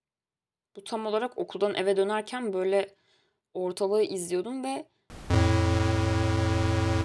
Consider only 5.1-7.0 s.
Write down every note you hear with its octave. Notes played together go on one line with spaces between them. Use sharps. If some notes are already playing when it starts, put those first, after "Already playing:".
F2 A2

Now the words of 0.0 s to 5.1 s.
Bu tam olarak okuldan eve dönerken böyle ortalığı izliyordum ve